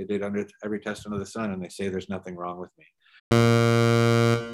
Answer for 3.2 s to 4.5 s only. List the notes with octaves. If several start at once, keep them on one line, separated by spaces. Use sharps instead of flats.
A#2